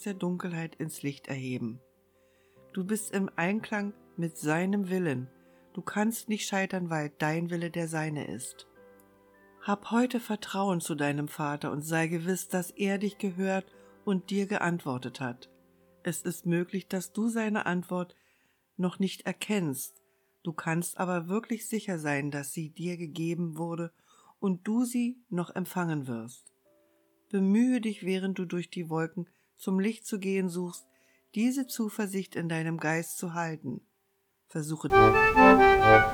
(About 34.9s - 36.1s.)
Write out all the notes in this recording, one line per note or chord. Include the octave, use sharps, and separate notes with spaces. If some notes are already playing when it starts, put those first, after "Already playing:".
A2 G4 G5
A4 A5
G3 C4 A4 A5
G4 G5
A2 G4 G5
F#5